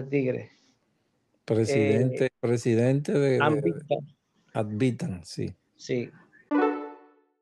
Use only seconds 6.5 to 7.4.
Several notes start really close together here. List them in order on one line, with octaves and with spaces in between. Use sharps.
D4 B4 F#4 A4